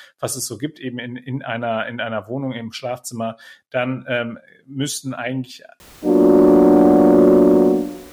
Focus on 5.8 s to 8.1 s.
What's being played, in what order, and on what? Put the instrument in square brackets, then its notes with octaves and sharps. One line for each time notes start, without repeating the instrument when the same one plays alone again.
[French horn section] F#3 A#3 B3 D4 F4 F#4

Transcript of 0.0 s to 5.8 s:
was es so gibt, eben in, in einer in einer Wohnung im Schlafzimmer, dann ähm, müssten eigentlich